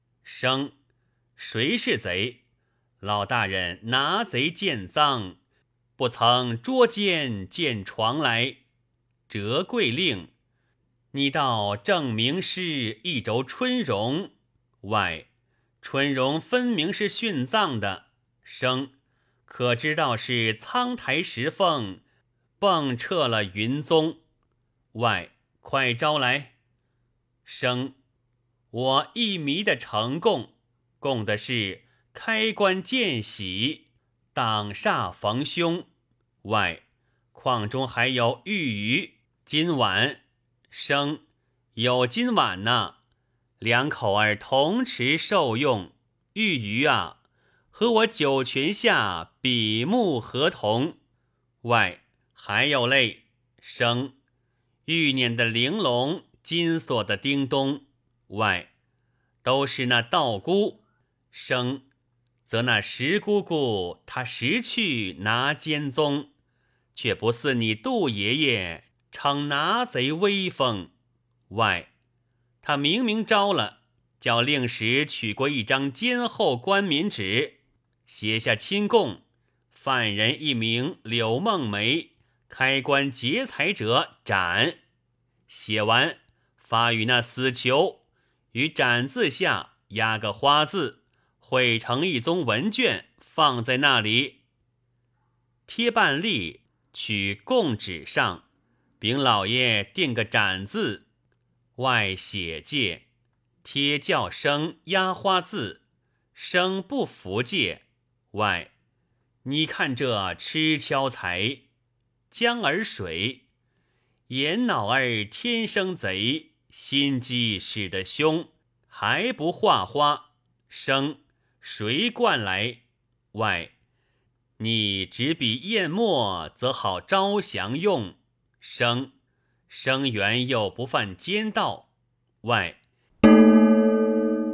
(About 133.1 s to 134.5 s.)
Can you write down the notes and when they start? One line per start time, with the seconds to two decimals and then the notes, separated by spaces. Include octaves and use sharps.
133.24 A3 A#3 D#4 A4 C#5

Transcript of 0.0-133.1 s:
生谁是贼？老大人拿贼见赃，不曾捉奸见床来。折桂令，你到正明师一轴春容外，春容分明是殉葬的。生可知道是苍台石凤蹦撤了云宗外，快招来。生我一迷的成供，供的是。开棺见喜，挡煞逢凶。外矿中还有玉鱼，今晚生有今晚呢。两口儿同持受用。玉鱼啊，和我九泉下比目合同。外还有类生玉念的玲珑，金锁的叮咚。外都是那道姑生。则那石姑姑她识去拿奸宗，却不似你杜爷爷逞拿贼威风。外，他明明招了，叫令史取过一张监后官民纸，写下亲供，犯人一名柳梦梅，开棺劫财者斩。写完发与那死囚，于斩字下压个花字。汇成一宗文卷，放在那里。贴半立，取供纸上，禀老爷定个斩字，外写戒，贴叫声压花字，生不服戒。外，你看这吃敲财，江儿水，眼脑儿天生贼，心机使得凶，还不画花生。谁惯来？外，你执笔砚墨，则好招降用。生生源又不犯奸盗。外，